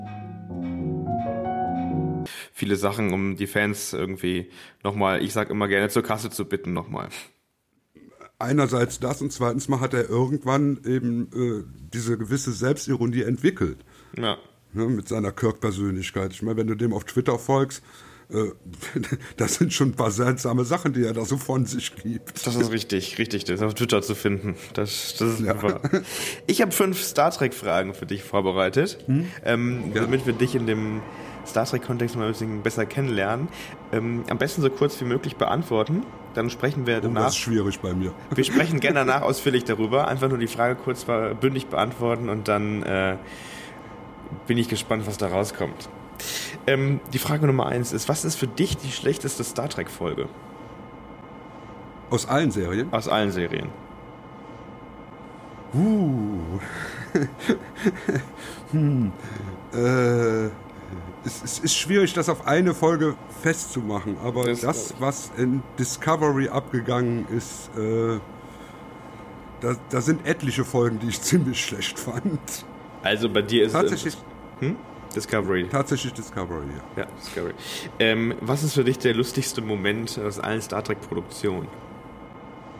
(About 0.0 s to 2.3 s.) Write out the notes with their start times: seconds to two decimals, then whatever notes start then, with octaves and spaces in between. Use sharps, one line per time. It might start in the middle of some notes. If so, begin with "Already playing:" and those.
Already playing: G#2 F#5
0.22 F3
0.50 F2
0.78 D#3 F#3
1.06 A#2 F5
1.26 C#5
1.36 F#3
1.45 F#5
1.64 F2
1.91 D#3 F#3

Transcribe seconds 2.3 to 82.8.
viele Sachen, um die Fans irgendwie nochmal, ich sag immer gerne zur Kasse zu bitten nochmal einerseits das und zweitens mal hat er irgendwann eben äh, diese gewisse Selbstironie entwickelt. Ja. Ne, mit seiner Kirk-Persönlichkeit. Ich meine, wenn du dem auf Twitter folgst, äh, das sind schon ein paar seltsame Sachen, die er da so von sich gibt. Das ist richtig, richtig, das auf Twitter zu finden. Das, das ist ja. super. Ich habe fünf Star Trek-Fragen für dich vorbereitet, hm? ähm, ja. damit wir dich in dem Star Trek-Kontext mal ein bisschen besser kennenlernen. Ähm, am besten so kurz wie möglich beantworten. Dann sprechen wir danach. Oh, das ist schwierig bei mir. Wir sprechen gerne danach ausführlich darüber. Einfach nur die Frage kurz bündig beantworten und dann äh, bin ich gespannt, was da rauskommt. Ähm, die Frage Nummer eins ist: Was ist für dich die schlechteste Star Trek-Folge? Aus allen Serien? Aus allen Serien. Uh. hm. Äh es, es, ist schwierig, das auf eine Folge festzumachen, aber das, das was in Discovery abgegangen ist, äh, da, da, sind etliche Folgen, die ich ziemlich schlecht fand. Also bei dir ist tatsächlich es. Hm? Discovery. Tatsächlich Discovery, ja. Ja, Discovery. Ähm, was ist für dich der lustigste Moment aus allen Star Trek-Produktionen?